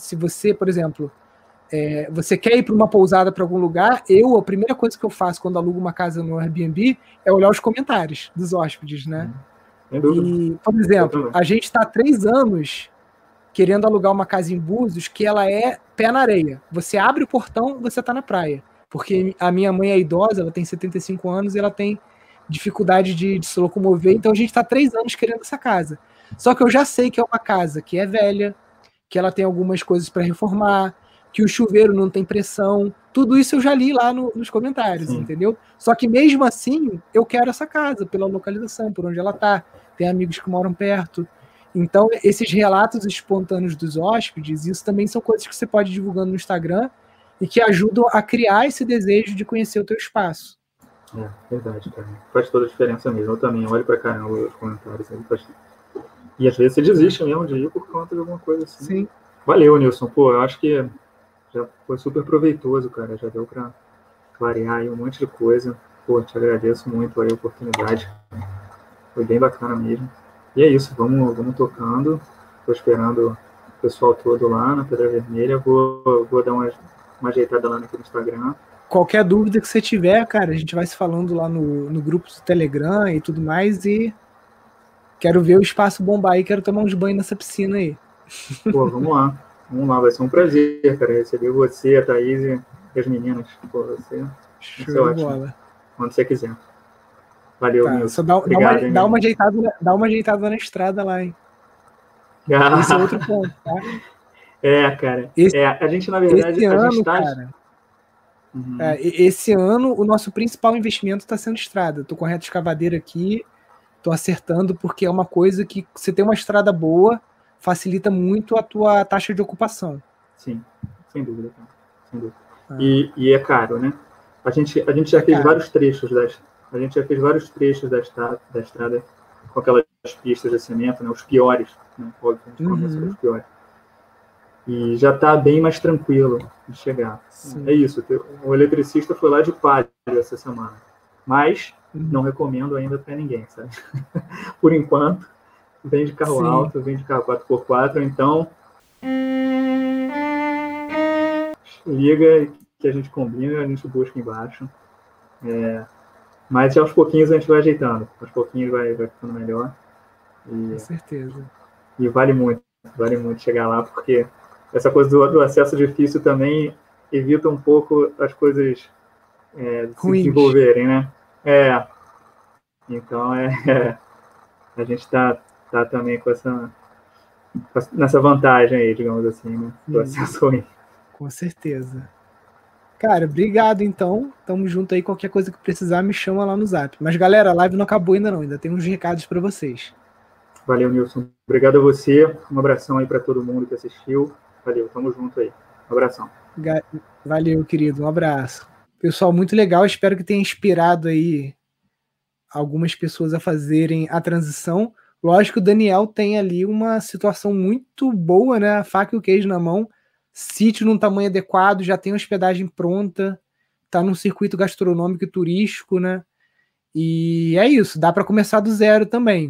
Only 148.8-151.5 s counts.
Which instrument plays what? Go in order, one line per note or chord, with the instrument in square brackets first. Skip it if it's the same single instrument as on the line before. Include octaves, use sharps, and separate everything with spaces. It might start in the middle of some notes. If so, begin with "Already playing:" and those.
[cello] C4
D4
D#4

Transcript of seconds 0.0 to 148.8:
Se você, por exemplo, é, você quer ir para uma pousada para algum lugar, eu, a primeira coisa que eu faço quando alugo uma casa no Airbnb é olhar os comentários dos hóspedes, né? Sem dúvida. E, por exemplo, a gente está há três anos querendo alugar uma casa em Búzios que ela é pé na areia. Você abre o portão, você está na praia. Porque a minha mãe é idosa, ela tem 75 anos e ela tem dificuldade de, de se locomover, então a gente está três anos querendo essa casa. Só que eu já sei que é uma casa que é velha, que ela tem algumas coisas para reformar, que o chuveiro não tem pressão. Tudo isso eu já li lá no- nos comentários, Sim. entendeu? Só que mesmo assim, eu quero essa casa pela localização, por onde ela tá. Tem amigos que moram perto. Então, esses relatos espontâneos dos hóspedes, isso também são coisas que você pode ir divulgando no Instagram e que ajudam a criar esse desejo de conhecer o teu espaço. É, verdade, cara. Faz toda a diferença mesmo. Eu também olho pra caramba os comentários aí. Faz... E às vezes você desiste mesmo de ir por conta de alguma coisa assim. Sim, Valeu, Nilson. Pô, eu acho que já foi super proveitoso, cara. Já deu pra clarear aí um monte de coisa. Pô, te agradeço muito aí a oportunidade. Foi bem bacana mesmo. E é isso, vamos, vamos tocando. Tô esperando o pessoal todo lá na Pedra Vermelha. Vou, vou dar uma, uma ajeitada lá naquele Instagram. qualquer dúvida que você tiver, cara, a gente vai se falando lá no, no grupo do Telegram e tudo mais. E quero ver o espaço bombar aí, quero tomar uns banhos nessa piscina aí. Pô, vamos lá. Vamos lá, vai ser um prazer, cara, receber você, a Thaís e as meninas. Pô, você, Show de bola. quando você quiser. Valeu, Tá, Nilson. só dá, dá uma, dá, uma ajeitada, na- dá uma ajeitada na estrada lá, hein? Esse é outro ponto, tá? É, cara. Esse- é, a gente, na verdade, Esse a gente ano, tá. cara, Uhum. é, esse ano o nosso principal investimento está sendo estrada. Tô com a reta escavadeira aqui, tô acertando porque é uma coisa que você tem uma estrada boa, facilita muito a tua taxa de ocupação. Sim, sem dúvida, cara. Sem dúvida. Ah. E, e é caro, né? A gente, a gente já É fez caro. vários trechos das, a gente já fez vários trechos da estrada, da estrada com aquelas pistas de cimento, né? Os piores, né? Óbvio, a gente Uhum. começa pelos piores. E já está bem mais tranquilo de chegar. Sim. É isso. O eletricista foi lá de palio essa semana. Mas Uhum. não recomendo ainda para ninguém, sabe? Por enquanto, vem de carro Sim. alto, vem de carro 4x4, então